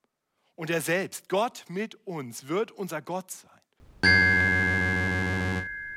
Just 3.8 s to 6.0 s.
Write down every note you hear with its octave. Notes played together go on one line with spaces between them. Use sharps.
F#2 G6 G#6 C7